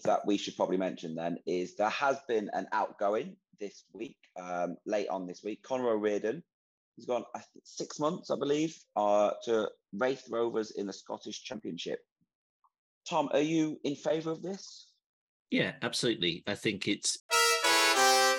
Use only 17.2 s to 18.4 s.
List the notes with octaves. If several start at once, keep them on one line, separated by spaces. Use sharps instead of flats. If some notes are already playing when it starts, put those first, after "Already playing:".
A#4 E5
E4 G#4 A4 B4 C#5
C4 G4